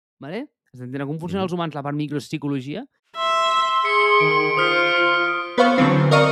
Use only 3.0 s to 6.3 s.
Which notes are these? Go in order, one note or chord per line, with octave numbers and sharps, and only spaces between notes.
E5 C6
G#4 B6 C#7
D#3 D7
F4 C5 D#6 F6 B6
C6
B3 B4 C5 F5 C#6
D3 E3 F#3 C4
A#4 D5 D#5 F5 C#6 D#6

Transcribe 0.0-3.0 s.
vale? Has d'entendre com funcionen els humans, la part micro és psicologia